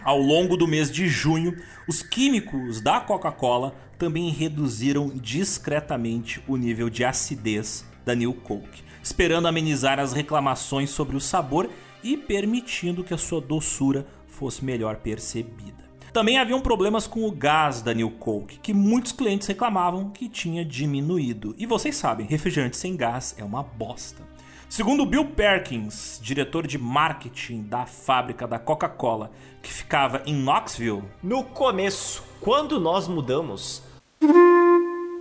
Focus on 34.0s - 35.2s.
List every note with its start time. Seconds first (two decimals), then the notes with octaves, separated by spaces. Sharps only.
34.22 D#4
34.27 D4
34.33 F4